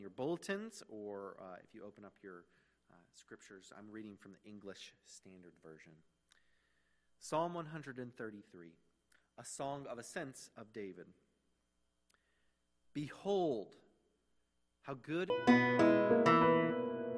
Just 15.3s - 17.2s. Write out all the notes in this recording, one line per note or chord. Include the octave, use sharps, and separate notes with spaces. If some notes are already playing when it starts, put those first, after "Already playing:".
Already playing: B4
B2 B3
G#3 E4
A#3
E3
B4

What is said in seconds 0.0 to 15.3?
your bulletins, or uh, if you open up your uh, scriptures, I'm reading from the English Standard Version. Psalm 133 a song of ascents of David. Behold, how good